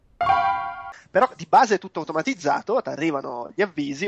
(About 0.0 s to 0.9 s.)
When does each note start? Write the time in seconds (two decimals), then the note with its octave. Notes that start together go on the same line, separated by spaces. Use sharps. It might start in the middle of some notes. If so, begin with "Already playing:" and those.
0.21 F5
0.23 F6
0.26 C#6
0.29 G5
0.32 B5